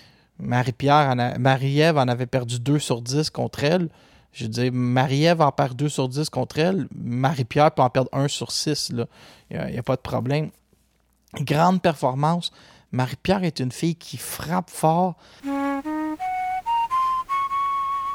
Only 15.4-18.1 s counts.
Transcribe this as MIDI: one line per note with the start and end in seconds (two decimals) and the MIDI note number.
15.44 15.80 61
15.84 16.14 63
16.20 16.59 78
16.66 16.85 82
16.90 17.21 84
17.29 17.46 85
17.50 18.12 85